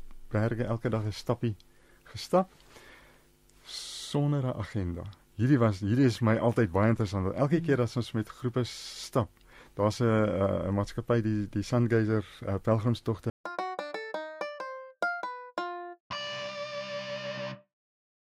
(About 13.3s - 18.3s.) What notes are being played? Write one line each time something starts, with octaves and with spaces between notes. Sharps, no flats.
F4
F#4
D4
A4
D#4
D5
C5
F5
B4
F4
C2 D5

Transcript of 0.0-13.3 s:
berge elke dag 'n stappie gestap sonder 'n agenda. Hierdie was hierdie is my altyd baie interessant. Elke hmm. keer as ons met groepe stap, daar's 'n 'n maatskappy die die Sungeyser uh, pelgrimstogte.